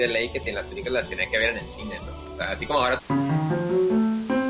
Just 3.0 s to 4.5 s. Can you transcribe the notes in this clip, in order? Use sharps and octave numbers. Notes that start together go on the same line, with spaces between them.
C#3
D#3
F3
F#3
A3
C4